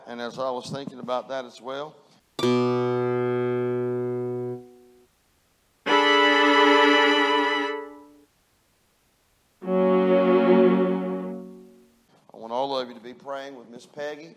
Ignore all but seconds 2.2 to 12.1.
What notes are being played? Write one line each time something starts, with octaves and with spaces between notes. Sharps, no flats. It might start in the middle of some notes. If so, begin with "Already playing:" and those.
B2 D6
D4 G#4 A4 B5
F#3 A#3 C#4